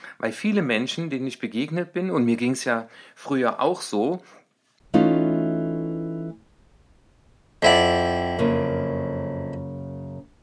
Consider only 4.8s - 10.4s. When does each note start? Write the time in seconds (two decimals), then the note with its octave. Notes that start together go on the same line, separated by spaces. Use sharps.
4.94 E3 A3 C#4 D#4 F4
7.63 F2 C4 E4 D5 F#5
8.39 F#2 C#3 A#3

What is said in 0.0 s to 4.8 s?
weil viele Menschen, denen ich begegnet bin, und mir ging es ja früher auch so,